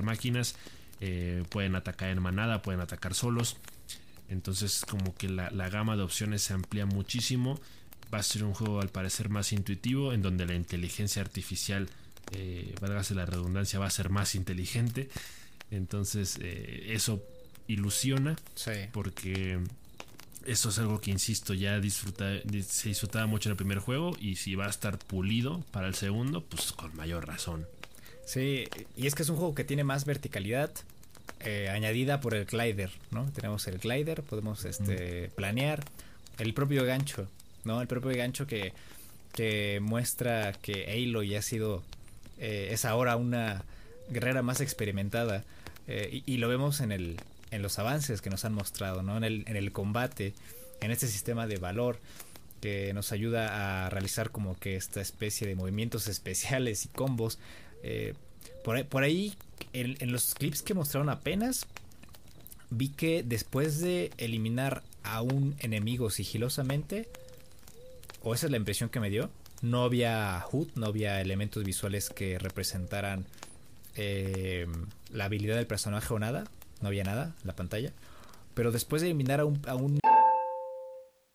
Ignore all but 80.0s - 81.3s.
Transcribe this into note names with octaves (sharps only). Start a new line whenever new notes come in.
C5 A5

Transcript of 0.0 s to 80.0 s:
máquinas, eh, pueden atacar en manada, pueden atacar solos. Entonces como que la, la gama de opciones se amplía muchísimo. Va a ser un juego al parecer más intuitivo, en donde la inteligencia artificial eh, válgase la redundancia, va a ser más inteligente. Entonces, eh, eso ilusiona. Porque eso es algo que, insisto, ya disfruta, se disfrutaba mucho en el primer juego. Y si va a estar pulido para el segundo, pues con mayor razón. Sí, y es que es un juego que tiene más verticalidad. Eh, añadida por el glider, ¿no? Tenemos el glider, podemos este, planear. El propio gancho, ¿no? El propio gancho que, que muestra que Aloy ha sido eh, es ahora una guerrera más experimentada eh, y, lo vemos en, el, en los avances que nos han mostrado, ¿no? en, el, en el combate, en este sistema de valor que nos ayuda a realizar como que esta especie de movimientos especiales y combos. Eh, por, ahí, en, en, los clips que mostraron apenas, vi que después de eliminar a un enemigo sigilosamente, o esa es la impresión que me dio, no había HUD, no había elementos visuales que representaran eh, la habilidad del personaje o nada. No había nada en la pantalla. Pero después de eliminar a un,